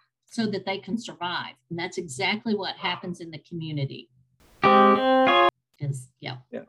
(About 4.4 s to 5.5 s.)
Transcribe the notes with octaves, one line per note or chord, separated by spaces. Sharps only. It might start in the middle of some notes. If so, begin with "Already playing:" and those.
G#3 C4 G4
C4
F4 G#4 C#5